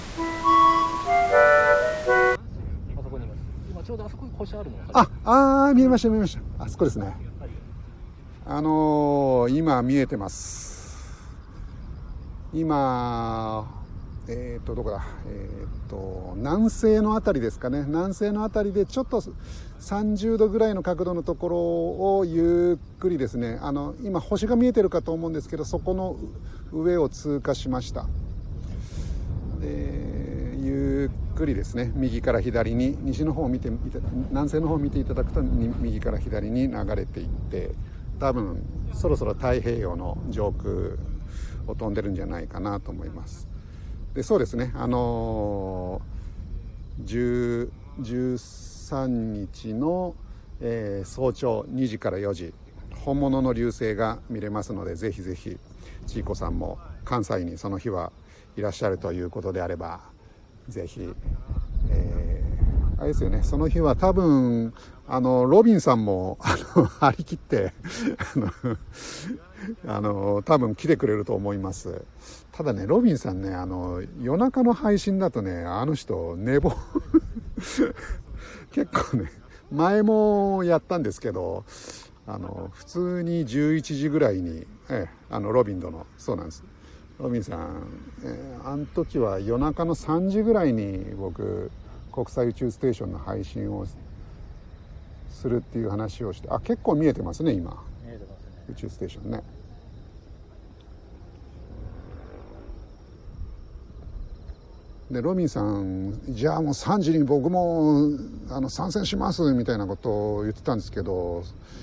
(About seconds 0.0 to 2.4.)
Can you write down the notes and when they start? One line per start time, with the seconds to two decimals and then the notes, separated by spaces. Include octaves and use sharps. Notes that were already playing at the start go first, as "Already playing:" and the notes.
0.17 E4
0.45 E4 B5 C#6
1.04 G4 F5
1.30 A4 B4 D5 F#5
1.80 D#5
2.06 F#4 B4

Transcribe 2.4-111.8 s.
そこにいます。今ちょうどあそこに星あるのああ見えました見えました。あそこですね、はい、あのー、今見えてます。今えっ、とどこだ？えっ、と南西の辺りですかね。南西の辺りでちょっと 30度ぐらいの角度のところ をゆっくりですね。あの今星が見えてるかと思うんですけどそこの上を通過しました。でゆっくりですね。右から左に西の方を見て南西の方を見ていただくと右から左に流れていって多分そろそろ太平洋の上空を飛んでるんじゃないかなと思います。でそうですね。あのー、13日の、えー、早朝2時から4時 本物の流星が見れますのでぜひぜひちいこさんも関西にその日はいらっしゃるということであればぜひ、えー、あれですよね。その日は多分あのロビンさんもあの張り切ってあのあの多分来てくれると思います。ただねロビンさんねあの夜中の配信だとねあの人寝坊。結構ね前もやったんですけど あの普通に11時ぐらいに、ええ、あのロビンドのそうなんです。ロビンさん、えー、あの時は夜中の3時ぐらいに僕 国際宇宙ステーションの配信をするっていう話をしてあ結構見えてますね今。宇宙ステーションね。でロビンさんじゃあもう3時に僕も あの参戦しますみたいなことを言ってたんですけど